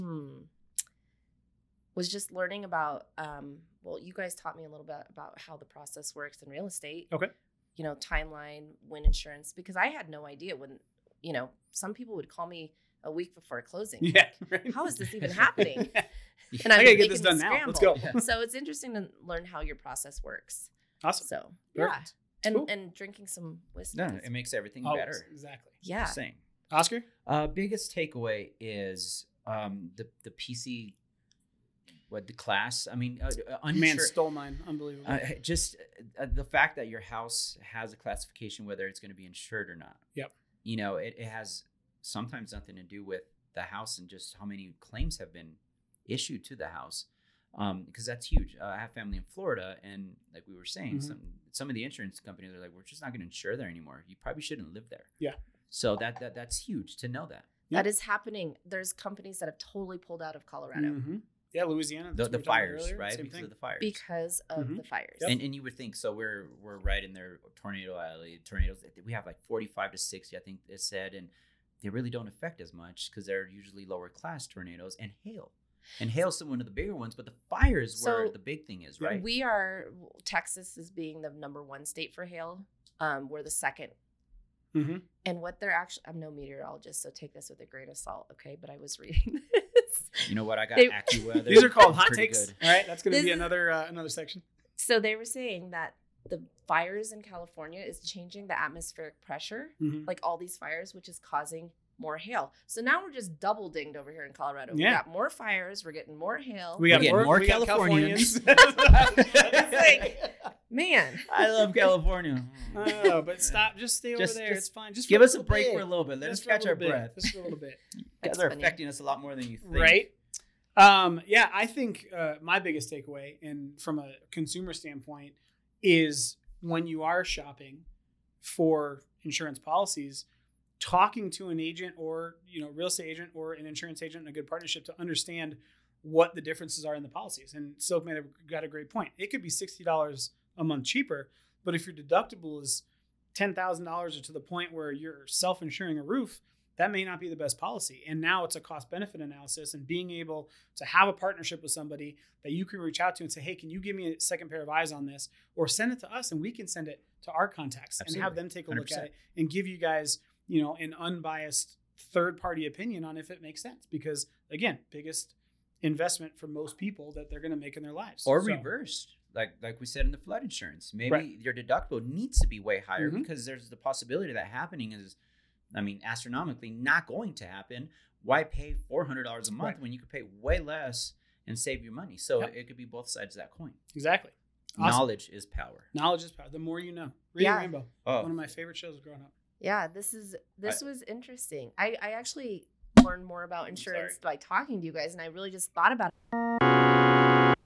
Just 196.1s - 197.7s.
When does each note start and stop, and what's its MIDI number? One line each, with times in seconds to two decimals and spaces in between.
196.33 196.58 58
196.61 197.53 48
196.61 197.53 59
196.61 197.53 61
196.61 197.53 65
196.61 197.53 66
196.61 197.53 68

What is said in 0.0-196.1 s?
hmm, was just learning about. Um, well, you guys taught me a little bit about how the process works in real estate. Okay. You know, timeline, when insurance, because I had no idea when. You know, some people would call me a week before closing. Yeah. Right. How is this even happening? I And I'm gotta get this them done now. Let's scramble. go. So it's interesting to learn how your process works. Awesome. So yeah, and Cool. and drinking some whiskey. No, it makes everything Oh, better. Exactly. yeah. Same. Oscar. Uh, biggest takeaway is um, the the PC, what the class. I mean, uh, uh, Man stole mine. Unbelievable. uh, just uh, the fact that your house has a classification, whether it's going to be insured or not. Yep. You know, it, it has sometimes nothing to do with the house and just how many claims have been issued to the house. Um, because that's huge. Uh, I have family in Florida, and like we were saying, Mhm. some some of the insurance companies are like, "We're just not going to insure there anymore. You probably shouldn't live there." Yeah. So that that that's huge to know that. Yeah. That is happening. There's companies that have totally pulled out of Colorado Mhm. Yeah, Louisiana. The, the we were talking about fires, earlier. right? Because thing. of the fires. because of Mhm. the fires. Yep. And, and you would think so. We're we're right in their tornado alley. Tornadoes. We have like forty five to sixty, I think it said, and they really don't affect as much because they're usually lower class tornadoes and hail. And hail's still one of the bigger ones, but the fires So- where the big thing is, right? We are Texas is being the number one state for hail. Um, we're the second. Mhm. And what they're actually, I'm no meteorologist, so take this with a grain of salt, okay? But I was reading this. You know what? I got They- AccuWeather. These are called hot takes. good. All right, that's going to be another uh, another section. So they were saying that the fires in California is changing the atmospheric pressure, Mhm. like all these fires, which is causing more hail. So now we're just double dinged over here in Colorado. We got more fires, we're getting more hail. We got more, more we got Californians. Californians. Man, I love California. oh, but stop. Just stay over there. just it's fine. Just Give us a break bit. for a little bit. Let just us catch our bit. breath. Just for a little bit. You guys That's are funny. affecting us a lot more than you think. right? Um, yeah, I think uh, my biggest takeaway, and from a consumer standpoint, is when you are shopping for insurance policies, talking to an agent or you know real estate agent or an insurance agent in a good partnership to understand what the differences are in the policies. And Silk made a, got a great point. It could be sixty dollars a month cheaper, but if your deductible is ten thousand dollars or to the point where you're self-insuring a roof, that may not be the best policy. And now it's a cost benefit analysis and being able to have a partnership with somebody that you can reach out to and say, hey, can you give me a second pair of eyes on this? Or send it to us and we can send it to our contacts and have them take a look at 100%. it and give you guys, you know, an unbiased third party opinion on if it makes sense. Because again, biggest investment for most people that they're going to make in their lives. or So- reversed like like we said in the flood insurance maybe Right. your deductible needs to be way higher Mhm. because there's the possibility that happening is i mean astronomically not going to happen why pay $400 a month Right. when you could pay way less and save your money so Yep. it could be both sides of that coin Exactly. Awesome. knowledge is power Knowledge is power. The more you know. Reading Yeah. Rainbow. oh One of my favorite shows growing up. Yeah, this is this was interesting. I I actually learned more about insurance by talking to you guys, and I really just thought about